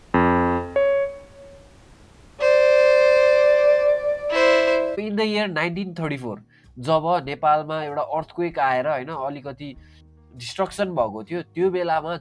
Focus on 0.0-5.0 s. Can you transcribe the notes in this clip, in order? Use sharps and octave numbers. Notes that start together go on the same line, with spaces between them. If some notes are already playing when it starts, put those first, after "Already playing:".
F2
C#5
C5 D5
E4 C5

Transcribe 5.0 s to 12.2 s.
in the year nineteen thirty four जब नेपालमा एउटा अर्थक्वेक आएर होइन अलिकति डिस्ट्रक्सन भएको थियो त्यो बेलामा